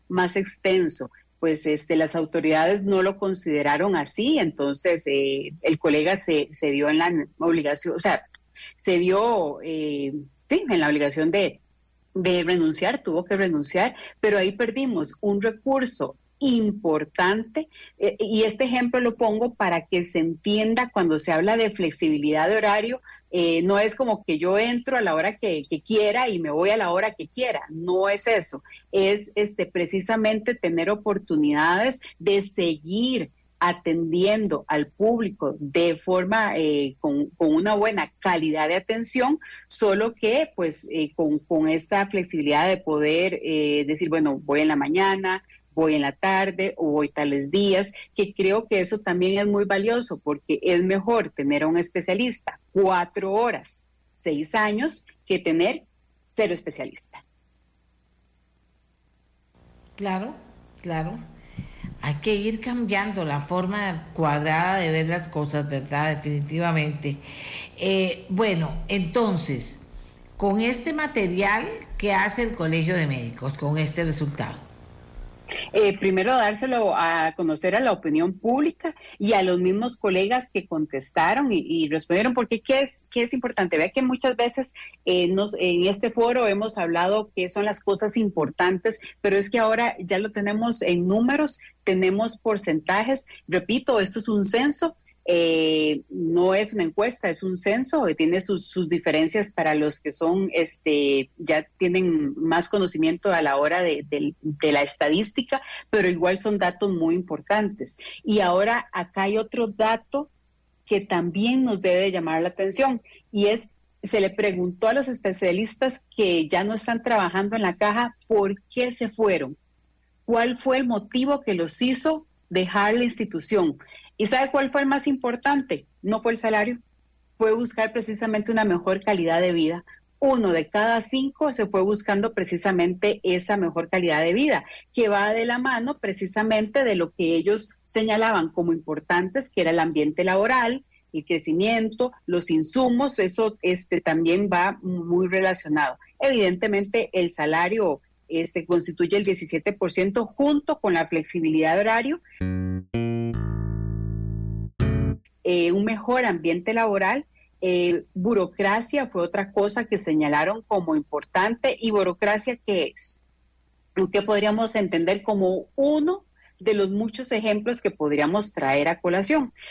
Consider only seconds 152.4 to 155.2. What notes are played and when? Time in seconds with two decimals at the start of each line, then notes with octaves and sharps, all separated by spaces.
152.41 F#2
152.94 A#2
153.34 A1
154.80 B1 F#2 C#3 A3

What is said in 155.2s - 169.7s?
eh, un mejor ambiente laboral. Eh, burocracia fue otra cosa que señalaron como importante y burocracia que es, que podríamos entender como uno de los muchos ejemplos que podríamos traer a colación.